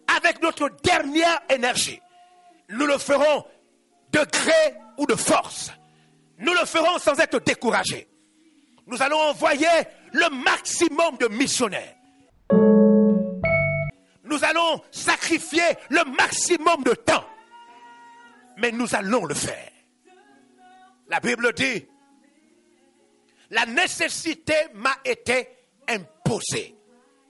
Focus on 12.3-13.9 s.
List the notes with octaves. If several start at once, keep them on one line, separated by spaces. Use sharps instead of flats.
F#3 G#3 A4 C#5
G1 E5 C#7